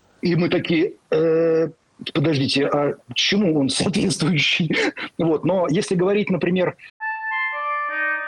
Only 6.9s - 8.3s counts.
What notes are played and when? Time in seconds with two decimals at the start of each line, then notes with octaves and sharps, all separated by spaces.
7.01 A5
7.31 C6
7.54 D5
7.90 D#4